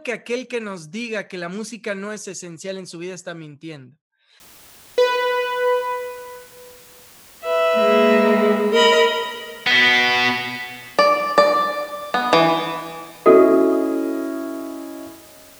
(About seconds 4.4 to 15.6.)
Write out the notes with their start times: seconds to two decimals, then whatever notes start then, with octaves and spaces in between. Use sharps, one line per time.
4.98 B4
7.44 B4 E5
7.76 G#3 A#3
8.71 A#4 D#5 B5
9.67 B2 B3
10.99 D5
11.38 D5
12.14 B3
12.33 E3
13.26 C#4 E4 F#4 A4 D#5